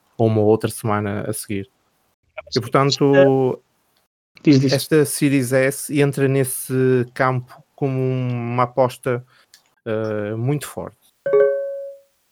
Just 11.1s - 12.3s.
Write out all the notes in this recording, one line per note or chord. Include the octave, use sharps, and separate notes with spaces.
C#5
G#4
C#5